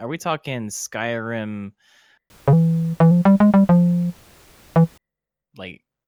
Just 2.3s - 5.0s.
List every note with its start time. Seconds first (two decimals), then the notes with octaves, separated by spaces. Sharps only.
2.48 C#3
2.53 E3
3.00 E3
3.11 F3
3.25 G3
3.40 G#3
3.54 G3
3.69 F3
4.76 E3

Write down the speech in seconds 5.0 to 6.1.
like